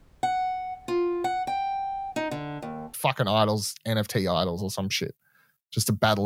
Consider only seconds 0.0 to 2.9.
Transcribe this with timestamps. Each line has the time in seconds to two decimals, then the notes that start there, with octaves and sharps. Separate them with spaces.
0.23 F#5
0.88 F4
1.24 F#5
1.47 G5
2.16 D#4
2.31 D3
2.62 D#2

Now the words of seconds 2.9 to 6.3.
fucking idols, NFT idols or some shit, just to battle